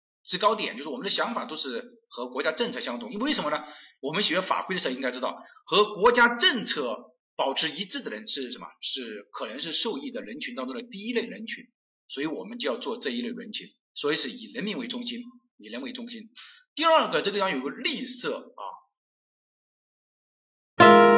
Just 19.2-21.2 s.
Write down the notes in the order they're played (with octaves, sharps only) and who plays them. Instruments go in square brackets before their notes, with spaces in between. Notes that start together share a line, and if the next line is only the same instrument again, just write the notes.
[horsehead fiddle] G#3 A#4 [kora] F4 E5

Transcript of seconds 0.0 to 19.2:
制高点就是我们的想法都是和国家政策相同，因为为什么呢？我们学法规的时候应该知道，和国家政策保持一致的人是什么？是可能是受益的人群当中的第一类人群，所以我们就要做这一类人群。所以是以人民为中心，以人为中心。第二个，这个要有个绿色啊，